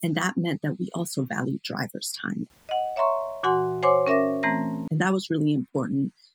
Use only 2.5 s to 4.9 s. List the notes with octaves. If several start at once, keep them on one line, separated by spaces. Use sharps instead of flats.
D#5 F#5
C#5 E5 A#5 C6 C#6
A#2 E3 F#4 F#5 G#5 C6
C5 C#5 F#5 G#5 C6 D6
C#4 A#4 E5 D6 A#6
E3 A3 C4 A#5 A#6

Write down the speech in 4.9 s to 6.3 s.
And that was really important